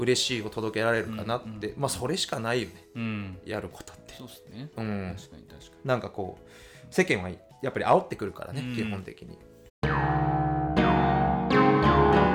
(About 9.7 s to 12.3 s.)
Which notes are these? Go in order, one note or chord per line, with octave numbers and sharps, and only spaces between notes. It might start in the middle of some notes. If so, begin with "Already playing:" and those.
C#2 D#3
C#2 F#3 A#3 D#4
G#2 C#3 C4 C#5
D2 G#3 D4 F4
F#3 B3 D4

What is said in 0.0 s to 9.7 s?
嬉しいを届けられるかなって、まあそれしかないよね。うん。やることって。そうですね。うん、確かに確かなんかこう世間はやっぱり煽ってくるからね、うん。基本的に。